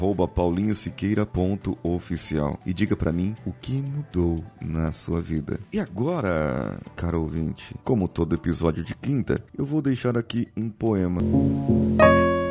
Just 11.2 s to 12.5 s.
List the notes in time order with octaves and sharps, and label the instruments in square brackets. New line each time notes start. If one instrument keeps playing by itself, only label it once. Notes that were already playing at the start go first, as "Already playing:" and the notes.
Already playing: [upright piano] F1
C#3
F1
[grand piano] D#5
[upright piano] F2 [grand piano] C#5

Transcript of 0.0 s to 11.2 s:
paulinhosiqueira.oficial e diga para mim o que mudou na sua vida. E agora, caro ouvinte, como todo episódio de quinta, eu vou deixar aqui um poema